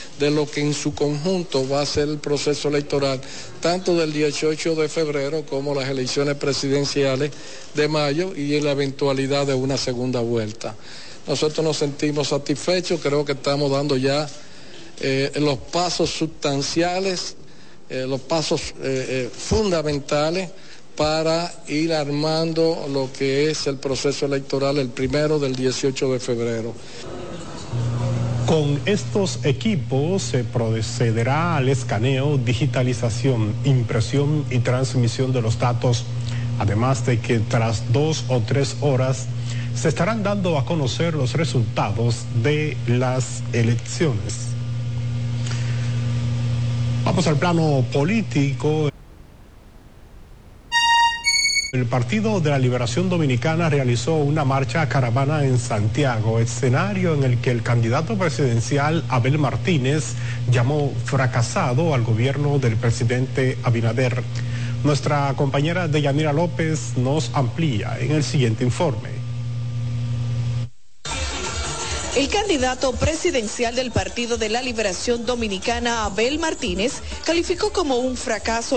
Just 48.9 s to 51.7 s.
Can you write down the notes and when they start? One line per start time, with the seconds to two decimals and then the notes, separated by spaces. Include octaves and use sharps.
50.71 A#5
51.23 C#7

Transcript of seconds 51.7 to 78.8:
El Partido de la Liberación Dominicana realizó una marcha caravana en Santiago, escenario en el que el candidato presidencial Abel Martínez llamó fracasado al gobierno del presidente Abinader. Nuestra compañera Deyanira López nos amplía en el siguiente informe. El candidato presidencial del Partido de la Liberación Dominicana, Abel Martínez, calificó como un fracaso